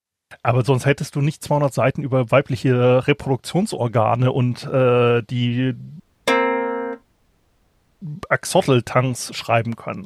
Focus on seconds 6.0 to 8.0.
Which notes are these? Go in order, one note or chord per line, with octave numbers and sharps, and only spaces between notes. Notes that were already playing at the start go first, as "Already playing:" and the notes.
A#3 C4